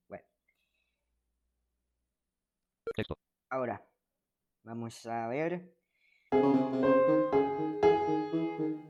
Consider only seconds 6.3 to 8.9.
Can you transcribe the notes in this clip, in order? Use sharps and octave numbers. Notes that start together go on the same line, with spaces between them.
C3 G#4
C#3
C3
C3
C#3 C5
D#3
C#3 G#4
D#3
E3 G#4
D#3
E3
D#3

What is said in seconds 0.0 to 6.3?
Bueno, Texto. ahora vamos a ver.